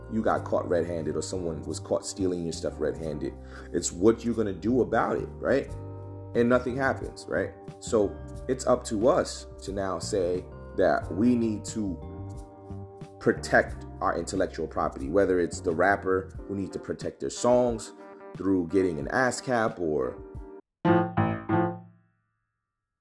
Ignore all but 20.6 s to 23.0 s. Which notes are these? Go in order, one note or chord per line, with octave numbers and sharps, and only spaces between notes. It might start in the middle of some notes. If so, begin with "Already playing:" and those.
A2 F3
A1
A2 F3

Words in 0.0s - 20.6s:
You got caught red-handed, or someone was caught stealing your stuff red-handed. It's what you're gonna do about it, right? And nothing happens, right? So it's up to us to now say that we need to protect our intellectual property, whether it's the rapper who needs to protect their songs through getting an ASCAP or